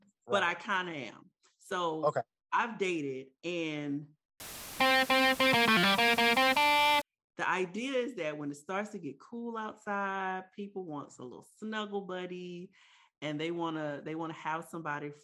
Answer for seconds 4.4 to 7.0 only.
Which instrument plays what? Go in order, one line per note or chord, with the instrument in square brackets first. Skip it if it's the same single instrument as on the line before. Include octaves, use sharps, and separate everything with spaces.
[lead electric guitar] C4
C4
C4
A#3
A3
F3
G3
A#3
A#3
C4
D4